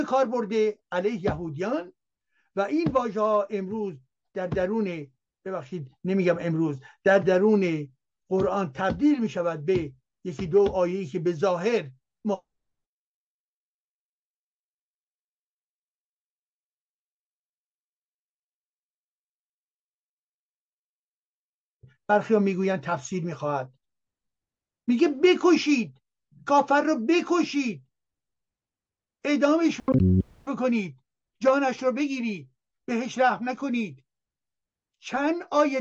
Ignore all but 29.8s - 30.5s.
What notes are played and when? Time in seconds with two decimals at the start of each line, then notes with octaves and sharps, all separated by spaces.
29.88 C4
29.94 C3
30.00 F#2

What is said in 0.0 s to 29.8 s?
کار برده علیه یهودیان. و این واژه ها امروز در درون ببخشید نمیگم امروز در درون قرآن تبدیل می شود به یکی دو آیه که به ظاهر برخی می‌گویند تفسیر می‌خواهد. میگه بکشید. کافر رو بکشید. اعدامش